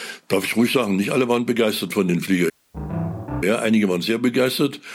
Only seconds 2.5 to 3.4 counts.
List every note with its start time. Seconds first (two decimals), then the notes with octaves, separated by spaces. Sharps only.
2.74 C#2 D#3
2.89 E2 G#2 E3 G3
3.07 F#2 A2
3.28 C2 C3 D4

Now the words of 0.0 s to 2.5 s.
darf ich ruhig sagen, nicht alle waren begeistert von den Flieger.